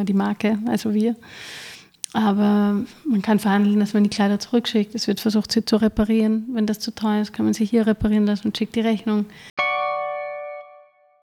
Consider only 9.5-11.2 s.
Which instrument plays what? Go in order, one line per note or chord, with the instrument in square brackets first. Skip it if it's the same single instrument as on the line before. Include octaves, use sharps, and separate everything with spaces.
[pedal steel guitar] D5 F#5 C#6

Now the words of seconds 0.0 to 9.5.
die Marke, also wir. Aber man kann verhandeln, dass man die Kleider zurückschickt. Es wird versucht, sie zu reparieren. Wenn das zu teuer ist, kann man sie hier reparieren lassen und schickt die Rechnung.